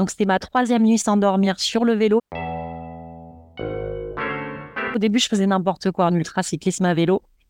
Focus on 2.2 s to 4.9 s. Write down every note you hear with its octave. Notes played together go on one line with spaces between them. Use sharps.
E2 E5
G#1 F#5
D3 A3 C#4 A#4 C5 C#5
A3 B3 C4 G4 A#4 E5